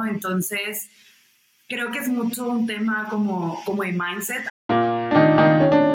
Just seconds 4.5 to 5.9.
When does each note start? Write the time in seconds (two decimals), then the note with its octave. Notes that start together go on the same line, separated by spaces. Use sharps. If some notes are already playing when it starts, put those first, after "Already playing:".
4.69 A#2 A#3
5.11 D4
5.15 D#3 D#4
5.38 D#3 D#4
5.60 C#4
5.72 D4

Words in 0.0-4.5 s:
Entonces, creo que es mucho un tema como, como el mindset.